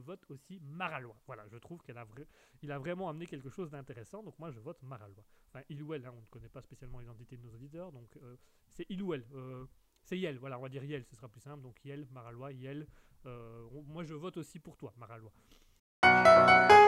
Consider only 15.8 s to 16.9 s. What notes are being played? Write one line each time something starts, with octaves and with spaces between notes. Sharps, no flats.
B1 F#5
E5
B1
F#5
G#4 G#5